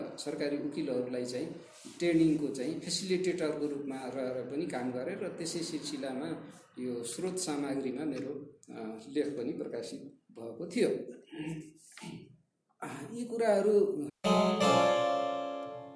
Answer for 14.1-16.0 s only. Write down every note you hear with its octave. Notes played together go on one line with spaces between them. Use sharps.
F#3 G#3 A3
C#4 F4 A4 C5 D5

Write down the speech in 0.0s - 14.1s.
सरकारी वकिलहरूलाई चाहिँ ट्रेनिङको चाहिँ फेसिलिटेटरको रूपमा रहेर पनि काम गरेँ र त्यसै सिलसिलामा यो स्रोत सामग्रीमा मेरो लेख पनि प्रकाशित भएको थियो। यी कुराहरू